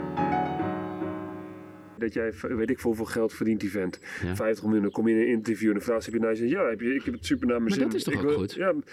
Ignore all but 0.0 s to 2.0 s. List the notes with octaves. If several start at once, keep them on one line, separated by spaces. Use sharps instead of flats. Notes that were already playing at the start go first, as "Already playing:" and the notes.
Already playing: E2 D3 F#3
E2 D3 F#3 G#5
F#5
F#5
G#2 F#3
G#2 F#3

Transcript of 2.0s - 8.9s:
dat jij weet ik veel hoeveel geld verdient die vent, Ja. 50 miljoen, dan kom je in een interview en dan vraagt ze heb je naar je zin, ja, heb je, ik heb het super naar mijn Maar zin. dat is toch Ik ook wil- goed? Ja,